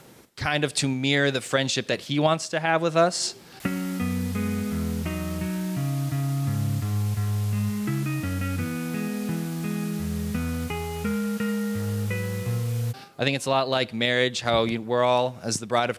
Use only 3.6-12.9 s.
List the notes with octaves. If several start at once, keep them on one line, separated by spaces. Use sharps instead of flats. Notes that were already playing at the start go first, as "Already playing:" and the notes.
F#3 C#4
F#2 B3
G#3 B3
E2
F#3 D#4
F#3
C#3
C#3
G#2
G#2
G#2
G#3
C#3 E4
D#4
F#2 C#4
C#4
E3 B3
G#3
E3
G#3
E2
E2 B3
E2 G#4
G#3 A#4
G#3 A#4
G#2
F#3 B4
A#2